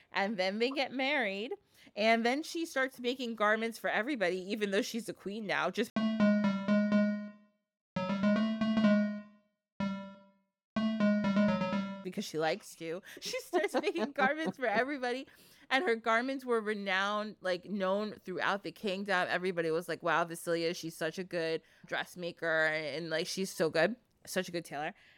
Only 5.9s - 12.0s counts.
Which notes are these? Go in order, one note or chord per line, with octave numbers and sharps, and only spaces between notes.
A3
G#3
G3
G#3
G#3
F#3
G3
G#3
A3
A3
A3
G#3
G3
A3
G#3
G3
G#3
F#3
F#3
G3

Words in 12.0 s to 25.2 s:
because she likes to. She starts making garments for everybody. And her garments were renowned, like known throughout the kingdom. Everybody was like, wow, Vasilia, she's such a good dressmaker. And, and like, she's so good, such a good tailor.